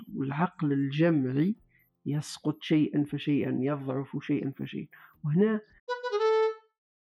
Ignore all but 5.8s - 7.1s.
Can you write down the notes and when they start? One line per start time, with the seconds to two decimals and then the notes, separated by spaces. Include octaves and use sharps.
5.88 B4
6.03 B4
6.11 G#4
6.19 A4